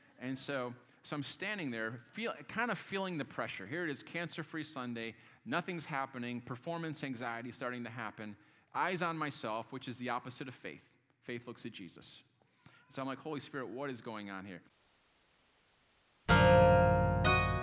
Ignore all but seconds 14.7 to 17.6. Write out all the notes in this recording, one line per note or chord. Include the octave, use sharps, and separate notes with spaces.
A1 F#2 A#2 D3 F3 A#3
F#4 D#5